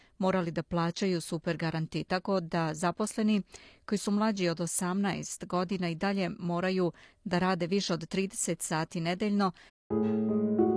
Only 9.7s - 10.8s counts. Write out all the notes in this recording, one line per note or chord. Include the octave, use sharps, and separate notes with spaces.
A2 G#4
G#3
F#4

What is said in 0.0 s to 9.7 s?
morali da plaćaju super garanti. Tako da zaposleni koji su mlađi od 18 godina i dalje moraju da rade više od 30 sati nedeljno